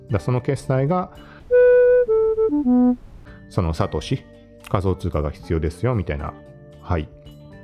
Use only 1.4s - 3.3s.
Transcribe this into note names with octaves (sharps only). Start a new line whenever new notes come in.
B4
A4
A4
D4
B3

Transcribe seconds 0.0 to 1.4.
だその決済が、